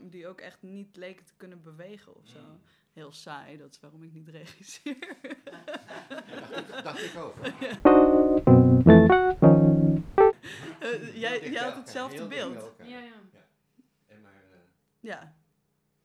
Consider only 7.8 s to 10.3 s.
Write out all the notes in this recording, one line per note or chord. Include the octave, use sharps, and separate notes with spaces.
D4 D#4 F#4 C5 D#5
F#2 B2 B3 C4
F2 E3 A3 A6
F#4 F#5
D#3 F3 C#4 D#4
G4 A4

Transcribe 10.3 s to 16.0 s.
Eh, jij, jij had hetzelfde beeld. Ja, ja. En maar eh, Ja.